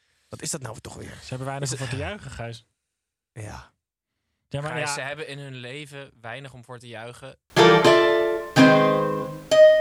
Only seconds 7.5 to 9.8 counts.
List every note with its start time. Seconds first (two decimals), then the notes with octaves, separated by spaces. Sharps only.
7.56 E3 F3 G3 F4 A4 A#4
7.84 F4 A4 D5 E5
8.56 D#3 G#3 C4 B4 C5
9.51 D#5